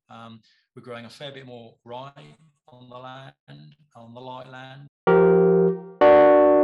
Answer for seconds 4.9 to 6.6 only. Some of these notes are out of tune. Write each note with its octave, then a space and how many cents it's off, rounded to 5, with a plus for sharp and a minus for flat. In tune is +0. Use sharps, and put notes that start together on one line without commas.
F3 +0 G4 -20 A#4 +0
D4 +10 F#4 +0 A#4 +0